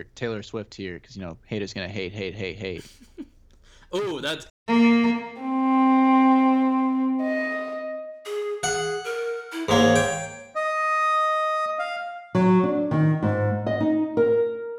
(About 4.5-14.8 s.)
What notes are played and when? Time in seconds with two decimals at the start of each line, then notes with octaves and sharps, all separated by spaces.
4.68 A#3
5.42 C4
7.22 D#5
8.26 G#4
8.63 G#4 F#5
9.04 A#4
9.52 E4
9.69 G#2 A#3 C#5
9.96 G5
10.55 D#5
11.79 F5
12.35 F#3
12.63 D4
12.91 D#3
13.23 G#2
13.66 D#5
13.80 D#4
14.17 A#4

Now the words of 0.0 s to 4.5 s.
Taylor Swift here because you know haters gonna hate, hate, hate, hate. Oh, that's